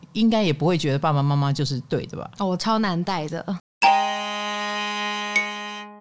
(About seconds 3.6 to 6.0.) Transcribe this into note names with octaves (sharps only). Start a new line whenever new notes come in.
G#3 D#5 G5 A#5 E7
C#7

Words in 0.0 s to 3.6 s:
应该也不会觉得爸爸妈妈就是对的吧？哦，我超难带的，